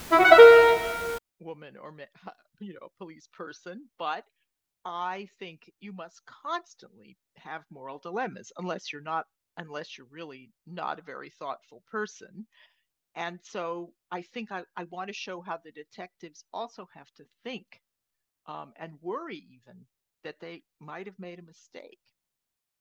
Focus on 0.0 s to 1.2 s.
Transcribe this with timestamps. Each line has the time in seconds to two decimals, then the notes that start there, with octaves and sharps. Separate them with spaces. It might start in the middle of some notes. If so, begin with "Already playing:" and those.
0.12 E4
0.19 F#4
0.25 F#5
0.32 E5
0.38 A#4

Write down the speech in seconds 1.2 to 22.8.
woman or you know a police person, but I think you must constantly have moral dilemmas unless you're not unless you're really not a very thoughtful person. And so I think I, I want to show how the detectives also have to think um, and worry even that they might have made a mistake.